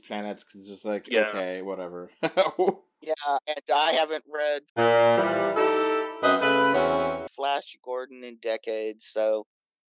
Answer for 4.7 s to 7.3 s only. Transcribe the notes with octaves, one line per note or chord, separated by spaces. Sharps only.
A#2
E3 F3 G3
D#4 E4 G4 A4
F#2 C4 B4 D#5
C#3 A3 B4
E2 C4 C#4 F#4 C#5